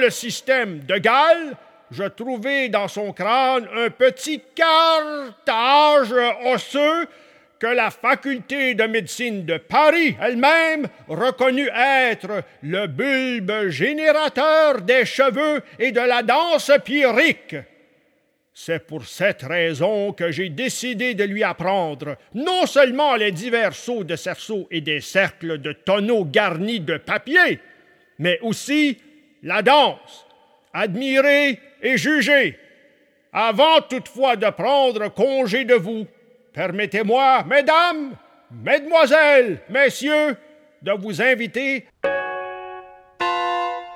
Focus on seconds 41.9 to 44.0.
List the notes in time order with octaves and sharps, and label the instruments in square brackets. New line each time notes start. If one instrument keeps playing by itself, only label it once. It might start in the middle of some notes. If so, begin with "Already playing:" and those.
[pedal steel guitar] F#4 G#5 [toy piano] C#5
[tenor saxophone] F4 [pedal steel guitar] B4 A5